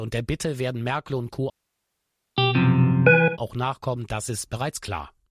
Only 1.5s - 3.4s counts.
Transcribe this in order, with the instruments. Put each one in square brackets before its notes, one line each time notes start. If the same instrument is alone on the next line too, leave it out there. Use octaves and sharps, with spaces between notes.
[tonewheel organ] B2 [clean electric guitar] G4
[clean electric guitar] F#2 C3 F3
[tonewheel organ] E3 B4 G#5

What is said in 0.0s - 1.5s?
Und der Bitte werden Merkel und Co.